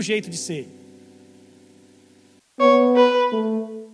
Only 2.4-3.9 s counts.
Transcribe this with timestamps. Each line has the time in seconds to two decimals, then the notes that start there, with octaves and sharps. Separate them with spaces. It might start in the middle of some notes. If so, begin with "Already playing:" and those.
2.60 B3 C#5
2.96 B4
3.33 A3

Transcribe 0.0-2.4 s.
jeito de ser?